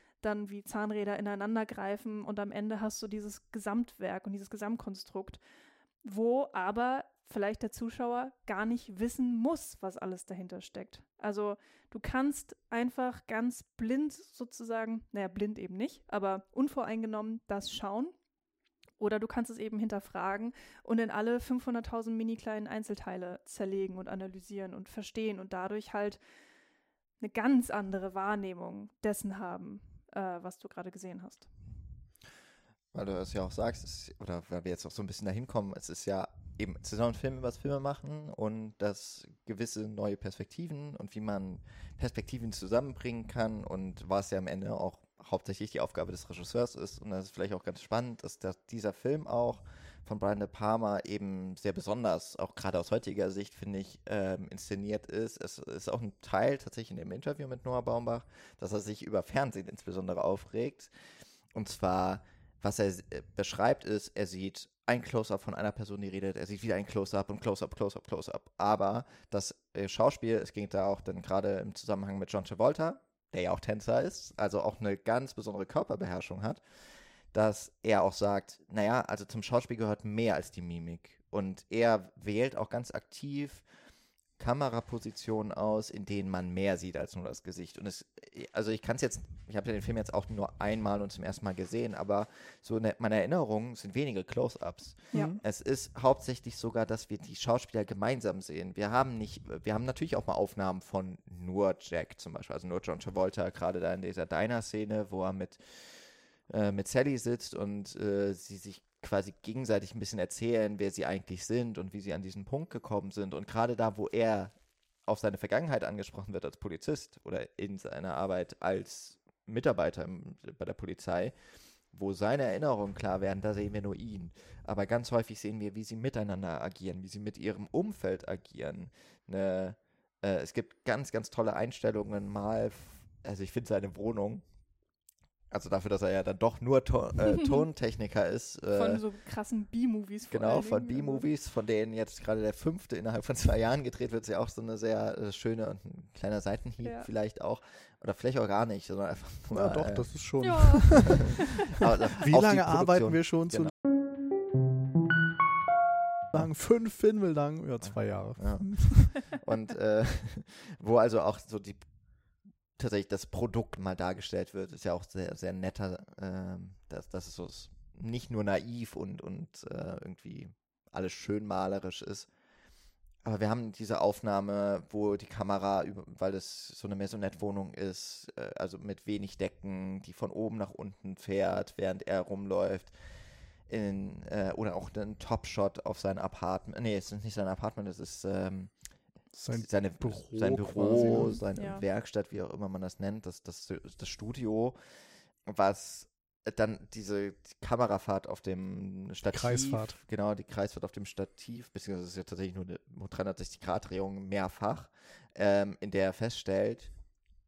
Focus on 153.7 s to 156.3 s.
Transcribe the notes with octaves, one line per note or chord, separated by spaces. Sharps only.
C#4
G4
C3
E3
F#6
C#6
F5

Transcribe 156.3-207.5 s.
lang? Fünf Filme lang? Ja, zwei Jahre. Ja. Und äh, wo also auch so die tatsächlich das Produkt mal dargestellt wird, ist ja auch sehr, sehr netter, ähm, dass, dass es so s- nicht nur naiv und, und äh, irgendwie alles schön malerisch ist. Aber wir haben diese Aufnahme, wo die Kamera, weil es so eine Maisonette-Wohnung ist, äh, also mit wenig Decken, die von oben nach unten fährt, während er rumläuft. In, äh, oder auch ein Top-Shot auf sein Apartment. Nee, es ist nicht sein Apartment, es ist ähm, Sein seine, Büro sein Büro, quasi, ne? seine Ja. Werkstatt, wie auch immer man das nennt, das, das, das Studio, was dann diese Kamerafahrt auf dem Stativ. Kreisfahrt. Genau, die Kreisfahrt auf dem Stativ, beziehungsweise es ist ja tatsächlich nur eine 360-Grad-Drehung mehrfach, ähm, in der er feststellt,